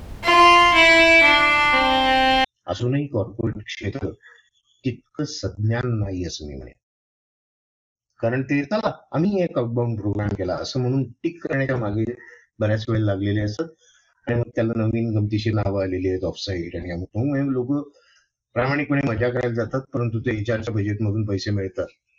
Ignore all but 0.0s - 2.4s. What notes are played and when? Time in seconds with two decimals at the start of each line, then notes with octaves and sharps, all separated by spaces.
0.24 F4
0.74 E4
1.23 D4
1.73 C4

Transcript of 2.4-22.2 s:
अजूनही कॉर्पोरेट क्षेत्र तितकं सज्ञान नाही असं मी म्हणेन. कारण ते चला आम्ही एक अकबाउंड प्रोग्राम केला असं म्हणून टिक करण्याच्या मागे बऱ्याच वेळ लागलेले असत आणि मग त्याला नवीन गमतीशी नावं आलेली आहेत ऑफसाईट आणि अमुक. लोक प्रामाणिकपणे मजा करायला जातात परंतु ते एचआरच्या बजेटमधून पैसे मिळतात.